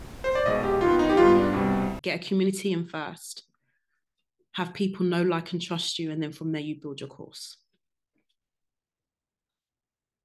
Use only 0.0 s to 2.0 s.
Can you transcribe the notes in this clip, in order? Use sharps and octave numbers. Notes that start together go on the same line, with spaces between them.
C5
D5
B1 B2 G#3 D#5
G4
D#2 D#3 B3 F4
D#4
G4
G#2 G3 B3 F4
D4
C2 B2 G3 C4